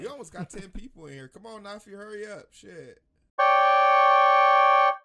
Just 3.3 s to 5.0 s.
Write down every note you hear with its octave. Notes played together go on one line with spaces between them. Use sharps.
C#5 D5 G5 C#6